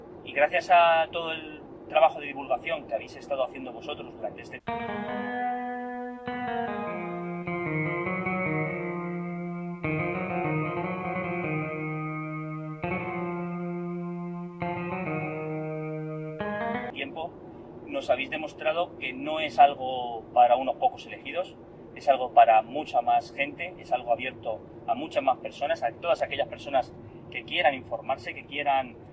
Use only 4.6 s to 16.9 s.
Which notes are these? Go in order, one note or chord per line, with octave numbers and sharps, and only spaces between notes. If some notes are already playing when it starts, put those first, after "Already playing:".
A#3
A#3
G#3
B3
B3
A#3
G#3
F3
F3
D#3
F3
F#3
F#3
D#3
F3
D#3
F3
F#3
F3
D#3
F3
F3
F#3
F3
F#3
F3
D#3
D#3
F3
F#3
F3
F3
F3
F#3
D#3
D#3
G#3
A#3
B3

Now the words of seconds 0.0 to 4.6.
y gracias a todo el trabajo de divulgación que habéis estado haciendo vosotros durante este